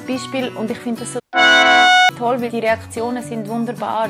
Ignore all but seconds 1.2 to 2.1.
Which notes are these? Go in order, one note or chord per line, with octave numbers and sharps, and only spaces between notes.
A3 C4 E4 F#5
F#5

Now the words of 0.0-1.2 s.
Beispiel und ich finde das so